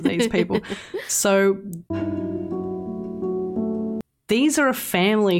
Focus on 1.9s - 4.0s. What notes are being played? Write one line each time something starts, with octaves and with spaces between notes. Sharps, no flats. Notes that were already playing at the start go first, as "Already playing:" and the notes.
Already playing: G2 E4
D#4
F#3
F4
F#3 F#4
A3
F#3 F#4
A3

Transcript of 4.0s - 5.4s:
these are a family